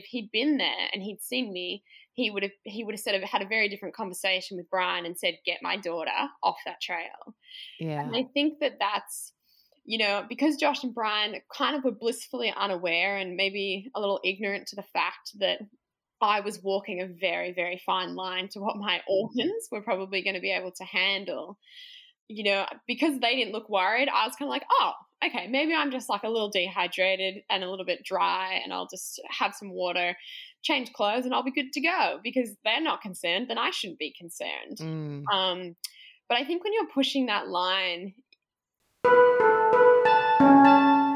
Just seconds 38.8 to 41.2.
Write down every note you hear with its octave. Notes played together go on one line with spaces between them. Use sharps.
B4
A4
B4
A5
C#4
A5